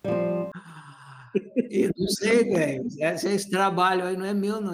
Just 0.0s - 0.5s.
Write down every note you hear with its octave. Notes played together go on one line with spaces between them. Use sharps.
F3 G3 C4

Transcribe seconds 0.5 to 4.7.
Eu não sei, velho. Esse, trabalho aí não é meu, não.